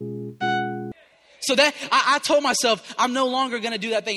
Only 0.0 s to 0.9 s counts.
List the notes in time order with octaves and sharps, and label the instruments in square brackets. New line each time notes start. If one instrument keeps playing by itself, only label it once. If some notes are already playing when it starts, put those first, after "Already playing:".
Already playing: [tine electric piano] B2 G#3 C#4 F4 G#4
[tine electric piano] B2 G#3 C#4 F4 G#4 [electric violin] F#5